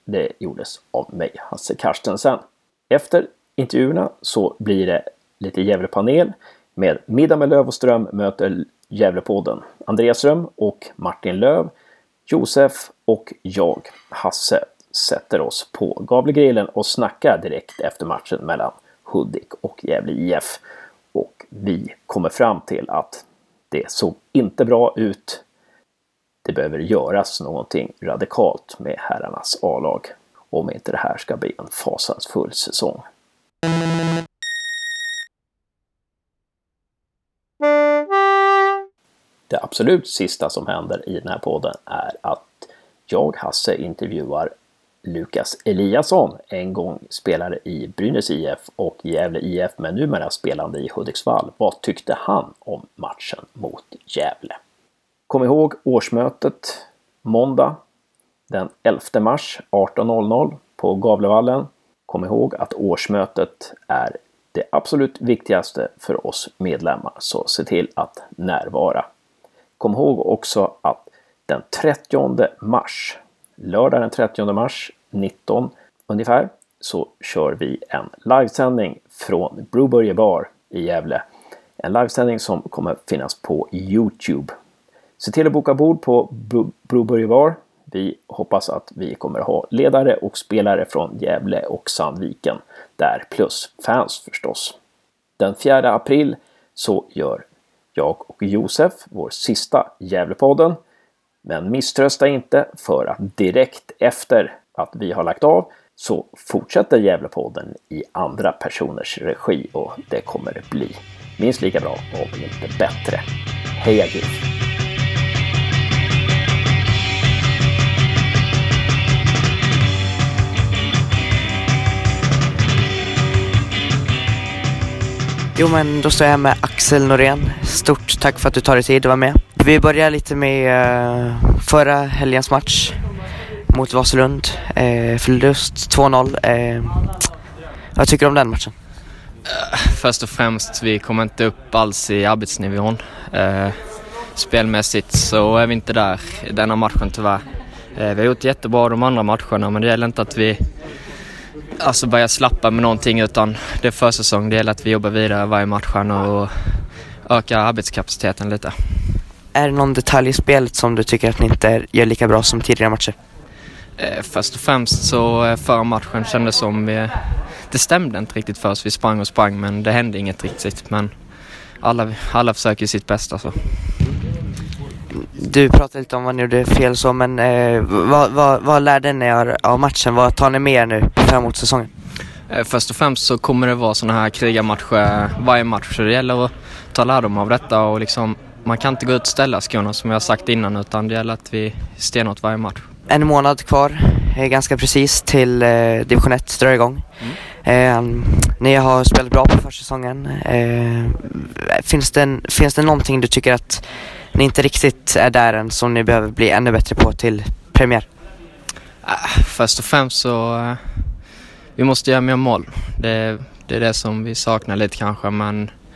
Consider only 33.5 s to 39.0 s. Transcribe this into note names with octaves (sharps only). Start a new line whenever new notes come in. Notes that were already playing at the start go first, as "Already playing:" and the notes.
E3
A#6
D4
G4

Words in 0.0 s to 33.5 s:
det gjordes av mig, Hasse Carstensen. Efter intervjuerna så blir det lite Gävlepanel med Middag med Löv och Ström möter Gävlepodden. Andreas Ström och Martin Löv, Josef och jag, Hasse, sätter oss på Gavlegrillen och snackar direkt efter matchen mellan Hudik och Gävle IF. Och vi kommer fram till att det såg inte bra ut. Det behöver göras någonting radikalt med herrarnas A-lag om inte det här ska bli en fasansfull säsong.